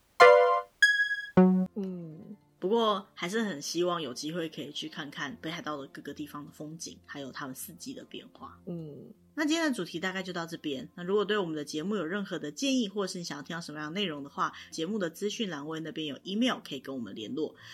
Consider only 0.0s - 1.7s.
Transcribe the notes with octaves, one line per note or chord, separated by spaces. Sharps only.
B4 D5 F5 C6
G#6
F#3